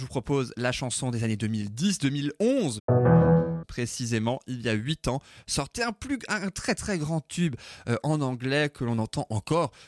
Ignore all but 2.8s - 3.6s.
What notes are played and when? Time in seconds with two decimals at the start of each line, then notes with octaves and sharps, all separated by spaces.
2.88 B2
3.05 E2
3.22 E2